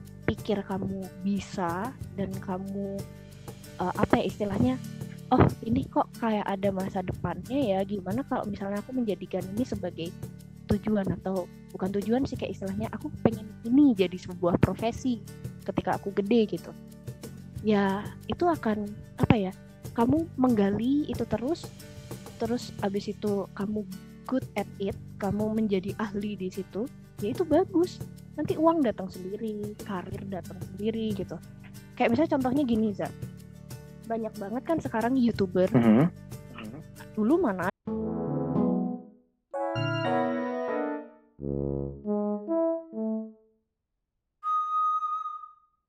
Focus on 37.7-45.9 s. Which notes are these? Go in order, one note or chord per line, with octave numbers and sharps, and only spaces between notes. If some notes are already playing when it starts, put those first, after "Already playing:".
E2 A3
D3 C4
F#3 G#3 B3 E4
E4 C#5 F#5 G#5
A#2 D3 F6
B3 A#4 C#5 E5 F#5 A#6
A#3 D4 A4 D#5
C#2
G#3
E4
A3
D#6